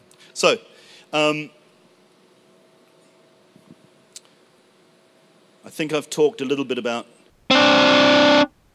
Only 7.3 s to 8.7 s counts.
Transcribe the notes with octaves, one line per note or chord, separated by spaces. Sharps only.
C4 D4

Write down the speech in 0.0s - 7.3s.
So, um, I think I've talked a little bit about,